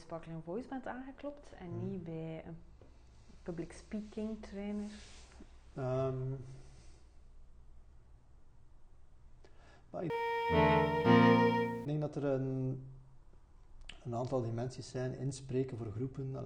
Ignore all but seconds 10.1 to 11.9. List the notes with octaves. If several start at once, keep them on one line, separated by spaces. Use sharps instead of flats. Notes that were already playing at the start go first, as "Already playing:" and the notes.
Already playing: A#4
E2 D3 A3
A#2 F3 C4 A#4